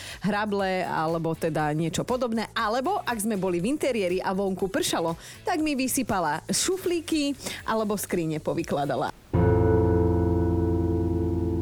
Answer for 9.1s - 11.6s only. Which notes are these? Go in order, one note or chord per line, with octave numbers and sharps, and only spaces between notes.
A1 F2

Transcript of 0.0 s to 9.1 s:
hrable, alebo teda niečo podobné, alebo ak sme boli v interiéri a vonku pršalo, tak mi vysypala šuflíky alebo skrine povykladala.